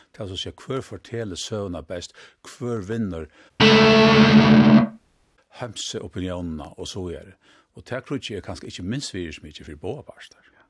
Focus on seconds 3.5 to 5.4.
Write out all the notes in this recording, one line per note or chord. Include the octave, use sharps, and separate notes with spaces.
C#2 A3